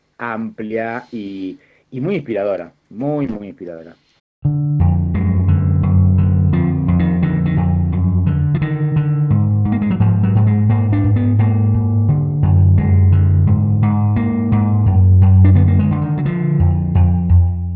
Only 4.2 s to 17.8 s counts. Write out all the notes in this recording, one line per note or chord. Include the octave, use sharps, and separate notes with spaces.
D3
F2
F#2 G#3
D3
F#2
D3
F2 F3
F2
D#3
D3 D#3
D#3
F2
F#2
D3
F3
D3 D#3
D3
G#2
G#2
A#3
G#3
F#3
G#2 F3
F#3
G#2
G#3
G#2 A#3
D4
G#2
B3
G#2 A#3
G#2
D3
F#2
F#2 G#3
D3
G#2
G#2
G#2 A#3
G#2
F#2
F#2
D4
D3 B3
A#3
G#3
D3
D#3
F#3
D3 F3
F2
F2
F2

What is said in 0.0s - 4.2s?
amplia y, muy inspiradora, muy, muy inspiradora.